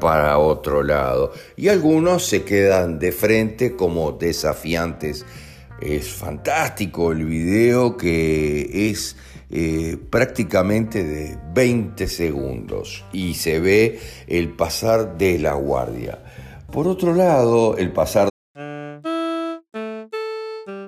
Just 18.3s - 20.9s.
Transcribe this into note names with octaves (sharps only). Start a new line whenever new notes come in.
D3
E4
A3
A4
G3